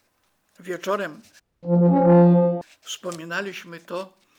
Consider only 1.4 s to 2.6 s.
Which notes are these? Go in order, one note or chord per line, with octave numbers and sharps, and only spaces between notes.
F3
F3
C#4
F3